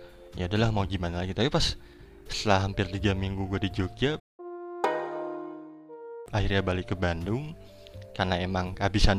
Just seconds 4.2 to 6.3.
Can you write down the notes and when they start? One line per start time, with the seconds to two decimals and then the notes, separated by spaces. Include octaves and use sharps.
4.41 F4
4.84 D#3 D#4 B4
5.89 A#4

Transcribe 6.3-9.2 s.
akhirnya balik ke Bandung karena emang kehabisan